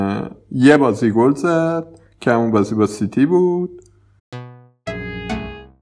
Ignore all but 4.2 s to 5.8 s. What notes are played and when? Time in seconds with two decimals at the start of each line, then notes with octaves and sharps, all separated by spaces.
4.33 B2
4.87 A#1 F#2 G#4 E5
5.30 C2 A3 F#5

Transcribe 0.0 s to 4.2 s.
یه بازی گل زد که اون بازی با سیتی بود